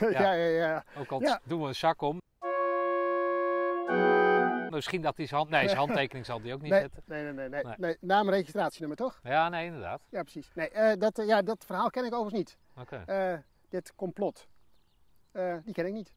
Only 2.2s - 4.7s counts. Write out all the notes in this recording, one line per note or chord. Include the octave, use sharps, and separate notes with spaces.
F4 C#5
F#3 B3 E4 G#4 F#5 G5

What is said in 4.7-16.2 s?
Misschien dat hij zijn hand... Nee, zijn handtekening zal hij ook niet Nee, zetten. nee, nee, nee, nee, Nee. nee. Naam en registratienummer toch? Ja, nee, inderdaad. Ja, precies. Nee, eh, dat, eh, ja, dat verhaal ken ik overigens niet. Oké. Eh, dit complot. Die ken ik niet.